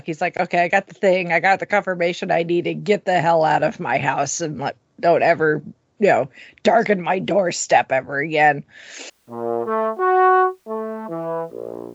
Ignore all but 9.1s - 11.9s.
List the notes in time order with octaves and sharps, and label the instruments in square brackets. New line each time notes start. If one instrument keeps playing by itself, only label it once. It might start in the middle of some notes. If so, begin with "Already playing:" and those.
[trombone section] A#2
A3
F#4
A3
E3
A#1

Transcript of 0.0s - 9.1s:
He's like, okay, I got the thing, I got the confirmation I need to get the hell out of my house and don't ever, you know, darken my doorstep ever again.